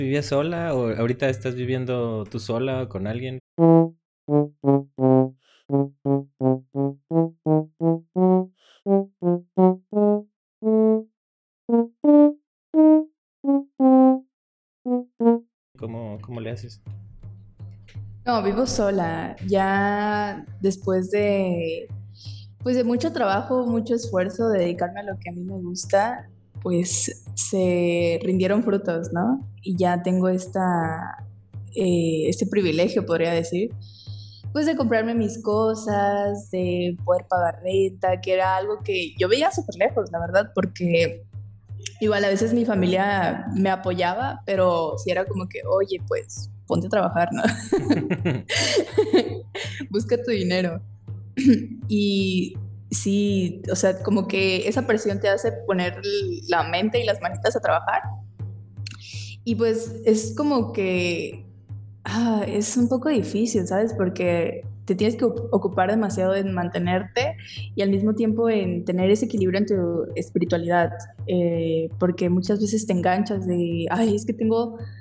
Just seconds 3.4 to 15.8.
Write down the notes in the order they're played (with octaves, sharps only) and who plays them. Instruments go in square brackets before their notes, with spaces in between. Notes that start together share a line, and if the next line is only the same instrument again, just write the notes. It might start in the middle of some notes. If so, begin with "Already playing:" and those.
[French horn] E3
D3
C#3
C3
C#3
C#3
C3
C#3
E3
D#3
E3
F#3
G3
F3
F#3
G#3
A3
A#3
D4
D#4
C#4
C4
B3
A#3